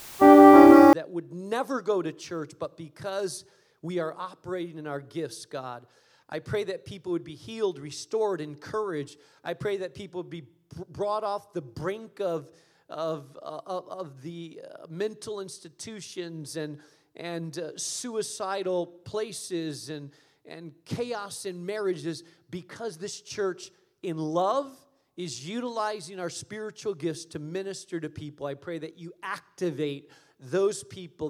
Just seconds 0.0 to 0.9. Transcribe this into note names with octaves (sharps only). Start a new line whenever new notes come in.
D4 G4
G4
C#4 E4
C#4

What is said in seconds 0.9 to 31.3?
that would never go to church, but because we are operating in our gifts, God. I pray that people would be healed, restored, encouraged. I pray that people would be brought off the brink of of, uh, of the uh, mental institutions and, and uh, suicidal places and, and chaos in marriages because this church, in love, is utilizing our spiritual gifts to minister to people. I pray that you activate those people